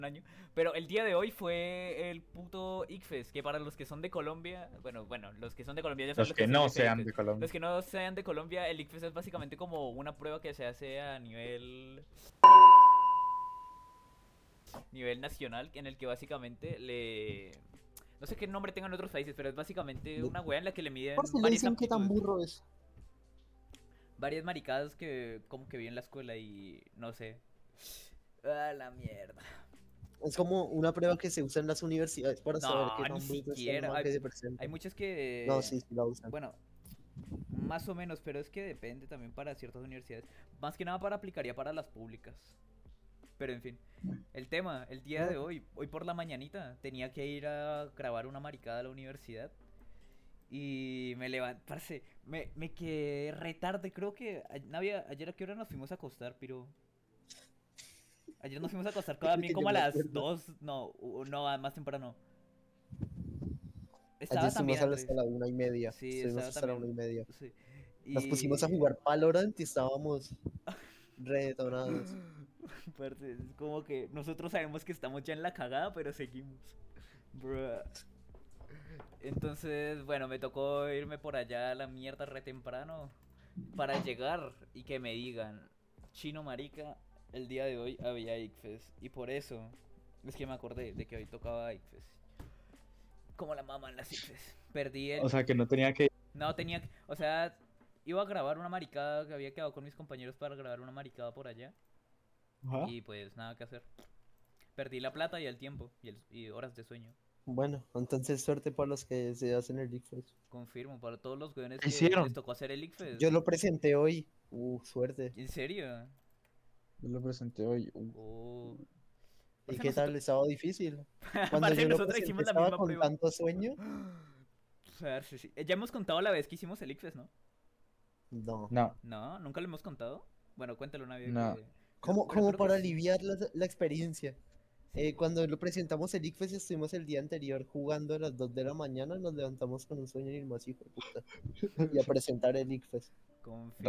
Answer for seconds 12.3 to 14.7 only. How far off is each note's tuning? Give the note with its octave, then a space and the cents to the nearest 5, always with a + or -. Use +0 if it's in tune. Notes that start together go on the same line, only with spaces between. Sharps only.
B5 +20